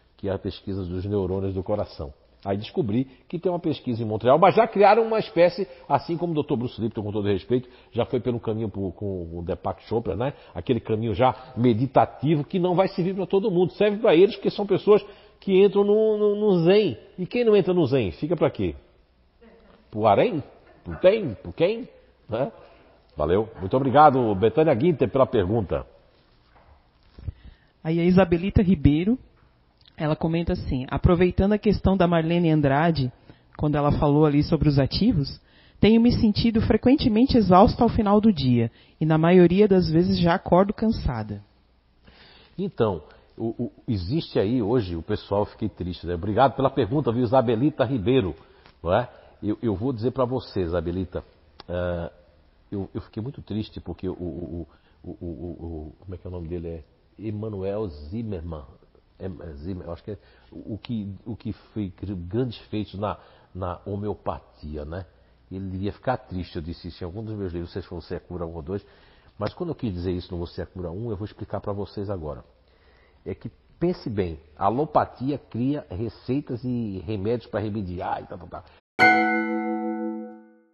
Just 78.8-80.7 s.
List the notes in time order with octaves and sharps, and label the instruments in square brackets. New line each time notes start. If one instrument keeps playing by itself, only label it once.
[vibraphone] A3 E4 B4 [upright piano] F#5 F#6 C7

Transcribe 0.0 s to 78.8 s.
que é a pesquisa dos neurônios do coração. Aí descobri que tem uma pesquisa em Montreal, mas já criaram uma espécie, assim como o Dr. Bruce Lipton, com todo respeito, já foi pelo caminho pro, com o Deepak Chopra, né? Aquele caminho já meditativo que não vai servir para todo mundo. Serve para eles, porque são pessoas que entram no, no, no Zen. E quem não entra no Zen, fica para quê? Pro Arém? Pro Tem? Pro quem? Né? Valeu. Muito obrigado, Betânia Guinter, pela pergunta. Aí a Isabelita Ribeiro, ela comenta assim, aproveitando a questão da Marlene Andrade, quando ela falou ali sobre os ativos, tenho me sentido frequentemente exausta ao final do dia e na maioria das vezes já acordo cansada. Então, o, o, existe aí hoje, o pessoal, fiquei triste, né? Obrigado pela pergunta, viu, Isabelita Ribeiro, não é? Eu, eu vou dizer para você, Isabelita, uh, eu, eu, fiquei muito triste porque o, o, o, como é que é o nome dele? É Emanuel Zimmermann. Em- é, Zimmer, acho que é o que, o que fez grandes feitos na, na homeopatia, né? Ele devia ficar triste, eu disse isso em algum dos meus livros, sei se você é cura um ou dois, mas quando eu quis dizer isso no Você é cura um, eu vou explicar para vocês agora. É que pense bem, a alopatia cria receitas e remédios para remediar e tal, tal, tal.